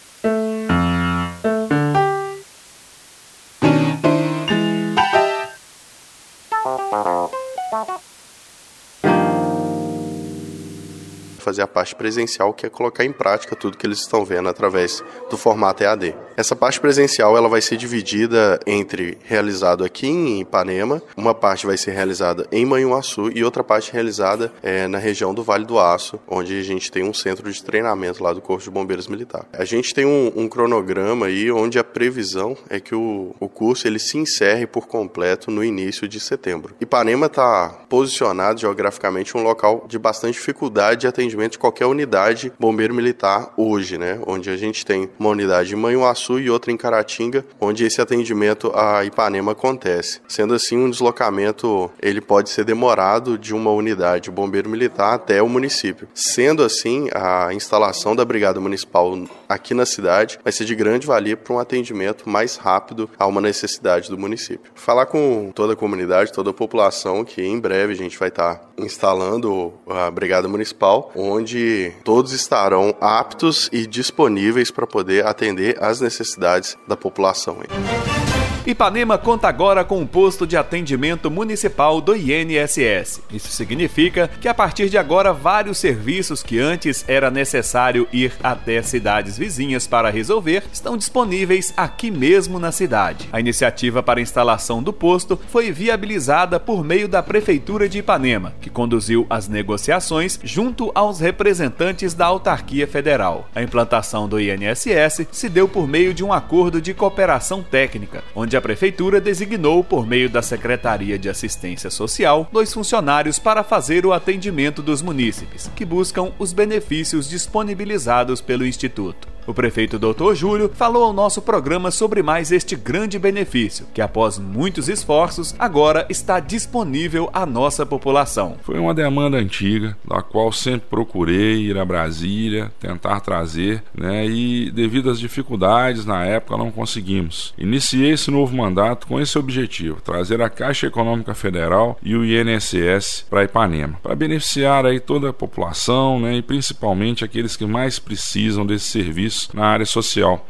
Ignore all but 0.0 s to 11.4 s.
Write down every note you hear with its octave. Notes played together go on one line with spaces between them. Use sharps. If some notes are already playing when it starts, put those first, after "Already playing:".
A3
F2
A3
D3
G4
B2 D#3 C#4 D4 D#7
D#3 D4 E4 C5 D#7
E3 G#3 A6 F7
F#5 G5 A5 B5 G6 F7
G4 D#5 E5 G5 A5
A4
C3
G4
G#2
F2
C5
F#5
A3
F#4
G2 D#3 F3 A#3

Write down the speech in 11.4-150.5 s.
fazer a parte presencial, que é colocar em prática tudo que eles estão vendo através do formato EAD. Essa parte presencial ela vai ser dividida entre realizado aqui em Ipanema, uma parte vai ser realizada em Manhuaçu e outra parte realizada é, na região do Vale do Aço, onde gente tem um centro de treinamento lá do Corpo de Bombeiros Militar. A gente tem um, um cronograma aí onde a previsão é que o, o curso ele se encerre por completo no início de setembro. Ipanema está posicionado geograficamente um local de bastante dificuldade de atendimento de qualquer unidade bombeiro militar hoje, né? Onde a gente tem uma unidade em Manhuaçu e outra em Caratinga, onde esse atendimento a Ipanema acontece. Sendo assim, um deslocamento ele pode ser demorado de uma unidade bombeiro militar até o município. Sendo Sendo assim, a instalação da Brigada Municipal aqui na cidade vai ser de grande valia para um atendimento mais rápido a uma necessidade do município. Falar com toda a comunidade, toda a população que em breve a gente vai estar instalando a Brigada Municipal, onde todos estarão aptos e disponíveis para poder atender às necessidades da população. Ipanema conta agora com um posto de atendimento municipal do INSS. Isso significa que a partir de agora vários serviços que antes era necessário ir até cidades vizinhas para resolver estão disponíveis aqui mesmo na cidade. A iniciativa para a instalação do posto foi viabilizada por meio da Prefeitura de Ipanema, que conduziu as negociações junto aos representantes da autarquia federal. A implantação do INSS se deu por meio de um acordo de cooperação técnica, onde a Prefeitura designou, por meio da Secretaria de Assistência Social, dois funcionários para fazer o atendimento dos munícipes, que buscam os benefícios disponibilizados pelo Instituto. O prefeito Dr. Júlio falou ao nosso programa sobre mais este grande benefício, que após muitos esforços, agora está disponível à nossa população. Foi uma demanda antiga, da qual sempre procurei ir a Brasília, tentar trazer, né? E devido às dificuldades na época não conseguimos. Iniciei esse novo mandato com esse objetivo: trazer a Caixa Econômica Federal e o INSS para Ipanema, para beneficiar aí toda a população, né? E principalmente aqueles que mais precisam desse serviço na área social.